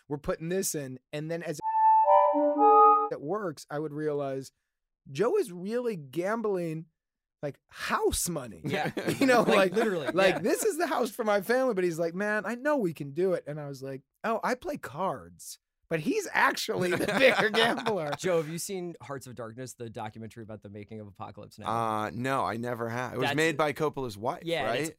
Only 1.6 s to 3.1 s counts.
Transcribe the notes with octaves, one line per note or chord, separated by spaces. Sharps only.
A5
D5 G5 A#5 B5
D4
A4 G#5 D#6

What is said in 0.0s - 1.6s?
we're putting this in. And then as